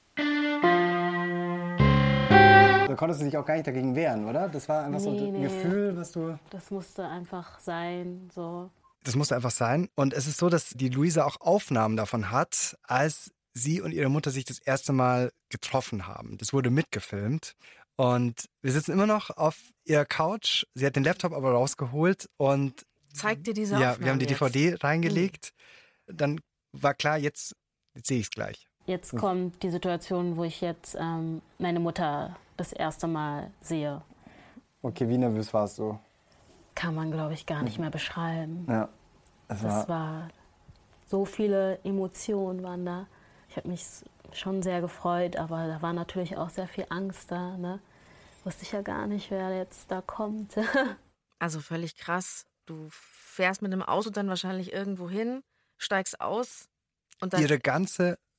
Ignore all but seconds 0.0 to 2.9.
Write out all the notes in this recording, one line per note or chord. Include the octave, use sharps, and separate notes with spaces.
D4 D5
F3 F4
C#2 C#4 C5
G#2 F#4 G4 F#5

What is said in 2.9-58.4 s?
Da konntest du dich auch gar nicht dagegen wehren, oder? Das war einfach so Nee, ein nee. Gefühl, was du. Das musste einfach sein, so. Das musste einfach sein. Und es ist so, dass die Luisa auch Aufnahmen davon hat, als sie und ihre Mutter sich das erste Mal getroffen haben. Das wurde mitgefilmt. Und wir sitzen immer noch auf ihrer Couch. Sie hat den Laptop aber rausgeholt und Zeig dir diese ja, Aufnahme wir haben die jetzt. DVD reingelegt. Dann war klar, jetzt, jetzt sehe ich es gleich. Jetzt Hm. kommt die Situation, wo ich jetzt ähm, meine Mutter das erste Mal sehe. Okay, wie nervös warst du? Kann man, glaube ich, gar nicht mehr beschreiben. Ja. Es war, Das war so viele Emotionen waren da. Ich habe mich schon sehr gefreut, aber da war natürlich auch sehr viel Angst da. Ne? Wusste ich ja gar nicht, wer jetzt da kommt. Also völlig krass. Du fährst mit dem Auto dann wahrscheinlich irgendwo hin, steigst aus und dann. Ihre ganze